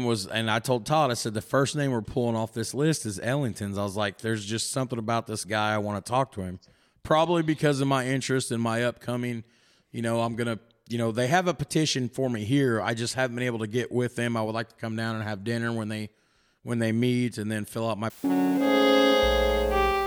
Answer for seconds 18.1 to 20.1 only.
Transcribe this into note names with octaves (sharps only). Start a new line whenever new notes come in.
F#2 D3 F#3 C#4
G#2 A3 G#4 C5 C#5
A#1
G4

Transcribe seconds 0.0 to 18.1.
was. And I told Todd, I said the first name we're pulling off this list is Ellington's. I was like, there's just something about this guy I want to talk to him. Probably because of my interest in my upcoming. You know, I'm gonna. You know, they have a petition for me here. I just haven't been able to get with them. I would like to come down and have dinner when they when they meet and then fill out my